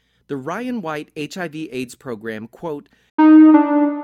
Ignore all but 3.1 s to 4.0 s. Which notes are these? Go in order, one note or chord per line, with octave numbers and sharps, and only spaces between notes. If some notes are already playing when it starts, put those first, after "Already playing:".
D#4
D4